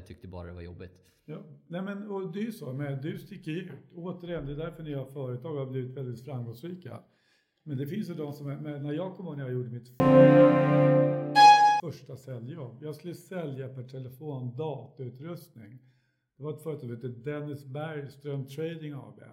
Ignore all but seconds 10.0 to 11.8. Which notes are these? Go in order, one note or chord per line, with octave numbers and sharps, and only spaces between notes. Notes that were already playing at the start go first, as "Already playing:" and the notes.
Already playing: D3 F3 C4
G#5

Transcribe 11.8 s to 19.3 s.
första säljjobb. Jag skulle sälja per telefon datautrustning. Det var ett företag som hette Dennis Bergström Trading AB.